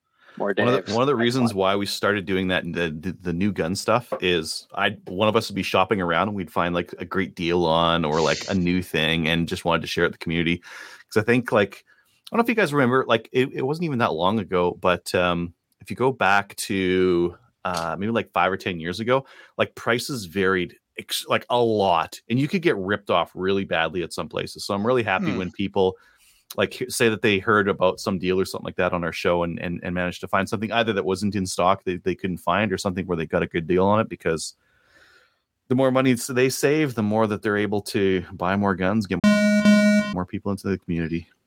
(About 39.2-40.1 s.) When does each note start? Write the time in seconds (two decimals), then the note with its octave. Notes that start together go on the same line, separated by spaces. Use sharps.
39.24 G#3
39.64 G#3